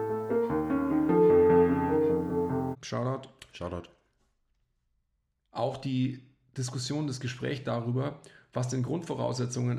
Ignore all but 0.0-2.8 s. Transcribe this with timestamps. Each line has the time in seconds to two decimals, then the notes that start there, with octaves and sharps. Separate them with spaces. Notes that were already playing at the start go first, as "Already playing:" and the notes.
Already playing: A2 A4
0.09 A3
0.30 A#3 A#4
0.50 D#2
0.70 C#4
0.90 D#3
1.09 F3 A4
1.30 F2
1.50 F2
1.69 C#3
1.89 D#3 A#4
2.09 F2
2.29 F2 A4
2.49 C3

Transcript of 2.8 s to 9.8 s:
Shoutout. Shoutout. Auch die Diskussion, das Gespräch darüber, was denn Grundvoraussetzungen